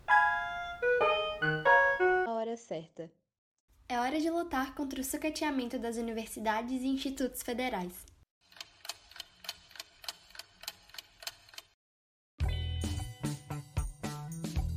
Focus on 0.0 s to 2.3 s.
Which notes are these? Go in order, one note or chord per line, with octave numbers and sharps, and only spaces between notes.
F5 G#5 B5 G#6
B4
G#4 A4 D#5
D#3 F#6
B4 C#5 F5 A#5
F#4